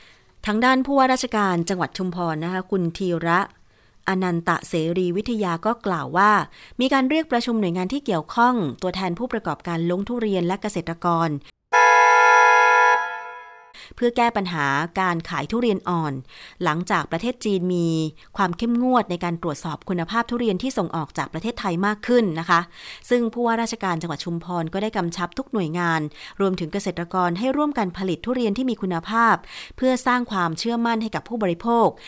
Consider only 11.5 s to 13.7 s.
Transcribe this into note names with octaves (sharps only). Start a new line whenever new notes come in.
A4 B4 F5 G#5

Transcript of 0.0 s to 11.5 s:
ทางด้านผู้ว่าราชการจังหวัดชุมพรนะคะคุณธีระอนันตะเสรีวิทยาก็กล่าวว่ามีการเรียกประชุมหน่วยงานที่เกี่ยวข้อง ตัวแทนผู้ประกอบการลงทุเรียนและเกษตรกร